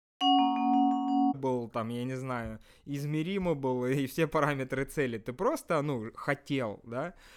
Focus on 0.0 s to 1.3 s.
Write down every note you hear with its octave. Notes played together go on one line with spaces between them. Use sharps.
C#4 F#5
A#3
A#3
C#4
C#4
C#4